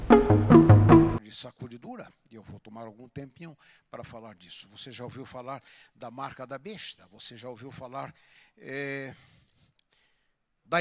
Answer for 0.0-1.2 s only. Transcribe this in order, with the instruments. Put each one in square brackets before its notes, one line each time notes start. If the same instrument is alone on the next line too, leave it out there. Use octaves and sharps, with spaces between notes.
[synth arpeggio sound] A#3 C#4 G#4
G#2
D#3 A#3 E4
G#2
D#3 A#3 E4